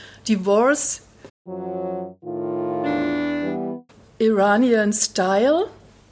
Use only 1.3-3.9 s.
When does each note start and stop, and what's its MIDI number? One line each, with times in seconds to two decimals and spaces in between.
1.47 2.09 42
1.47 2.09 53
1.47 2.09 54
2.25 3.23 45
2.25 3.23 51
2.25 3.23 65
2.84 3.50 40
2.84 3.50 62
3.42 3.73 52
3.42 3.73 55
3.42 3.73 59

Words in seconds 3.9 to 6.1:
Iranian Style